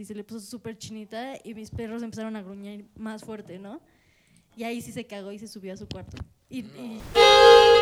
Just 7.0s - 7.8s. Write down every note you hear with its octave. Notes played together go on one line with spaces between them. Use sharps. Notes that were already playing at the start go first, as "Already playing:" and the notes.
G#4 A#4 C5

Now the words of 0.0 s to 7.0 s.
se le puso súper chinita y mis perros empezaron a gruñir más fuerte, ¿no? Y ahí sí se cagó y se subió a su cuarto. Y, y